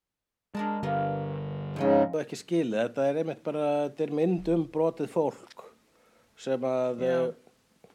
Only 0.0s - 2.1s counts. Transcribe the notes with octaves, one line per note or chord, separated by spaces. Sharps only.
G#3 D4 A#4 A5
G1 D3 G3 A#3 B3 A#4
F2 G#2 C#3 G#3 C#4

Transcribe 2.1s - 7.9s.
og ekki skilið. Þetta er einmitt bara, þetta er mynd um brotið fólk sem að, Já. eh,